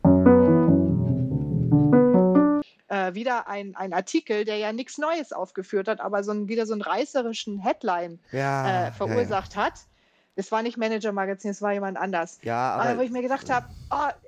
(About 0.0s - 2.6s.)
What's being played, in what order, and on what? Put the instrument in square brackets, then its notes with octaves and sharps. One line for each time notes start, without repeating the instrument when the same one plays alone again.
[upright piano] F#2
B3
E3
F#2
E1
C3
D2
E1
D3
B3
F#3
D4